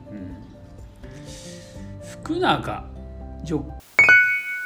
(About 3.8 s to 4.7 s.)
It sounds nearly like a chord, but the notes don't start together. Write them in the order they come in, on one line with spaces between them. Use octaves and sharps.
C#7 D#7 F#6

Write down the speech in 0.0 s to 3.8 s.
うん、福永ジョッ